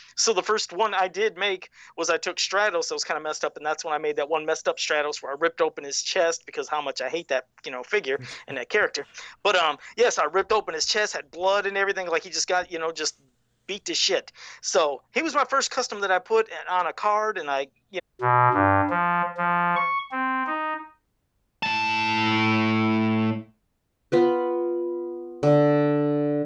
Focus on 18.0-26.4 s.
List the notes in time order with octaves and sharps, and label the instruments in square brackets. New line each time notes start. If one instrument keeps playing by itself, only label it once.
[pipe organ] B2
G2
F3
F3
C#6
C4
D#4
[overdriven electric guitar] A2 A5
[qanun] B3 F4 B4
D3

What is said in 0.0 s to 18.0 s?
So the first one I did make was I took Stratos that was kind of messed up and that's when I made that one messed up Stratos where I ripped open his chest because how much I hate that, you know, figure and that character. But um yes, I ripped open his chest, had blood and everything like he just got, you know, just beat to shit. So he was my first custom that I put on a card, and I, you